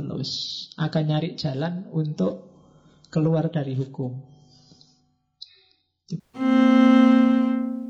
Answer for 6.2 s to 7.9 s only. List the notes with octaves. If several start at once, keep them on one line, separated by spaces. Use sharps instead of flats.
A#3 C4